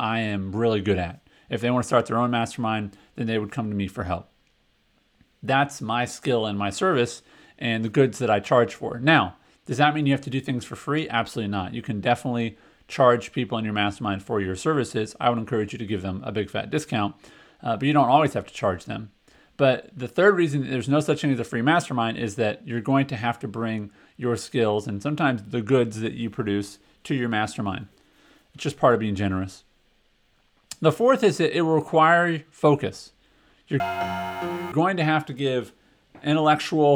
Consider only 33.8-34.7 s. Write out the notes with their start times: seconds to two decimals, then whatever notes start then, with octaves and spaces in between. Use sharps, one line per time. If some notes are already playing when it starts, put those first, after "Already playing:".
Already playing: F#2 F5
34.01 F#2
34.42 F3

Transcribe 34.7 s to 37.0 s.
going to have to give intellectual